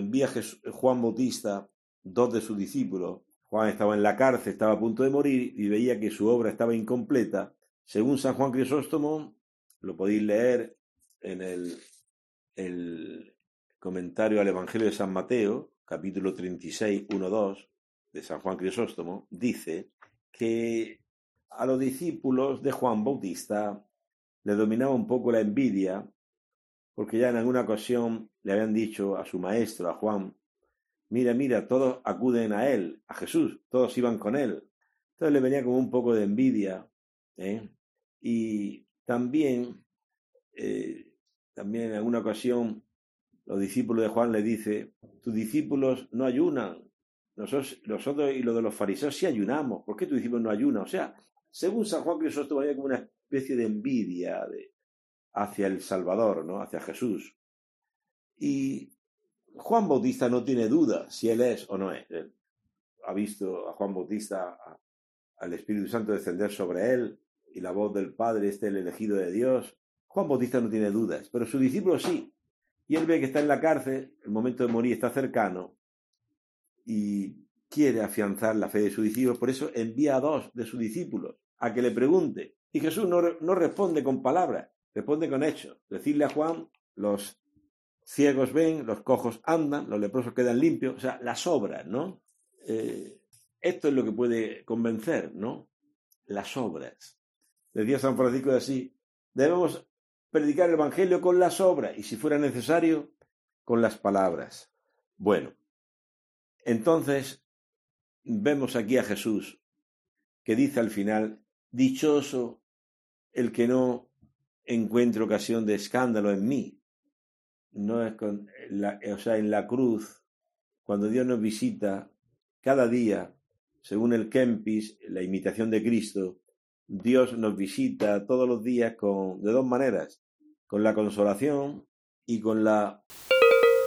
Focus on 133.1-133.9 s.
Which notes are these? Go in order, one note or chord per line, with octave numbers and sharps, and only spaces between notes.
C5
A#4
C5
A#4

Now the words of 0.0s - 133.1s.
envía Juan Bautista dos de sus discípulos. Juan estaba en la cárcel, estaba a punto de morir y veía que su obra estaba incompleta. Según San Juan Crisóstomo, lo podéis leer en el, el comentario al Evangelio de San Mateo, capítulo 36, 1, 2, de San Juan Crisóstomo, dice que a los discípulos de Juan Bautista le dominaba un poco la envidia, porque ya en alguna ocasión le habían dicho a su maestro, a Juan, mira, mira, todos acuden a él, a Jesús, todos iban con él. Entonces le venía como un poco de envidia. ¿eh? Y también, eh, también en alguna ocasión, los discípulos de Juan le dice, tus discípulos no ayunan, nosotros, nosotros y los de los fariseos sí ayunamos, ¿por qué tus discípulos no ayunan? O sea, según San Juan Crisóstomo había como una especie de envidia de, hacia el Salvador, ¿no? hacia Jesús. Y Juan Bautista no tiene duda si él es o no es. Él ha visto a Juan Bautista, al Espíritu Santo descender sobre él, y la voz del Padre, este el elegido de Dios. Juan Bautista no tiene dudas, pero su discípulo sí. Y él ve que está en la cárcel, el momento de morir está cercano, y quiere afianzar la fe de su discípulo, por eso envía a dos de sus discípulos a que le pregunte, y Jesús no, no responde con palabras, responde con hechos. Decirle a Juan, los ciegos ven, los cojos andan, los leprosos quedan limpios, o sea, las obras, ¿no? Eh, esto es lo que puede convencer, ¿no? Las obras. Decía San Francisco de así, debemos predicar el Evangelio con las obras y si fuera necesario, con las palabras. Bueno, entonces vemos aquí a Jesús que dice al final, dichoso el que no encuentre ocasión de escándalo en mí. No es con la, o sea, en la cruz, cuando Dios nos visita cada día, según el Kempis, la imitación de Cristo, Dios nos visita todos los días con, de dos maneras, con la consolación y con la